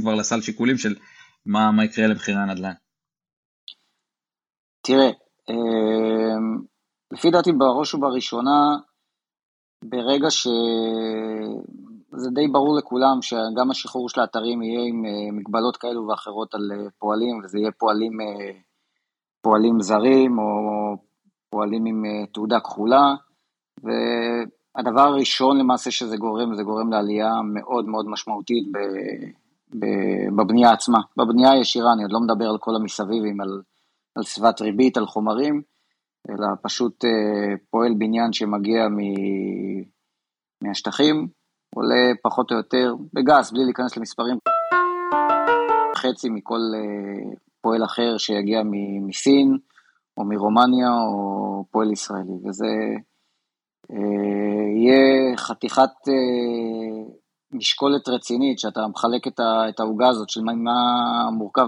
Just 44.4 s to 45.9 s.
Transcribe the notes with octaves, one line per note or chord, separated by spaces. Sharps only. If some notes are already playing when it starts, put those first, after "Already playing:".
E5
F4
D4
E5
A#4
A4